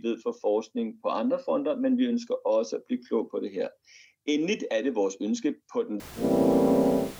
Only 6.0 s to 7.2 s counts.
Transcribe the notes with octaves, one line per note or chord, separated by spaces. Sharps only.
A2 E3 G3 A#3 C4 C#4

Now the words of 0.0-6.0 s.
ved fra forskning på andre fronter, men vi ønsker også at blive klog på det her. Endeligt er det vores ønske på den